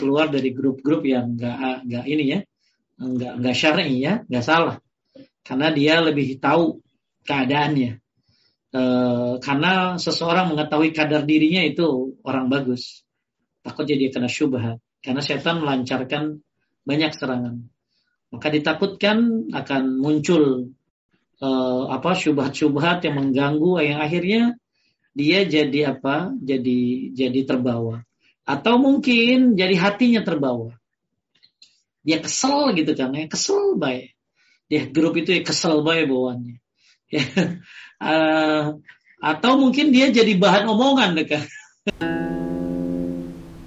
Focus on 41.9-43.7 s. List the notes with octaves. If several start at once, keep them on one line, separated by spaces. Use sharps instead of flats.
F2 E3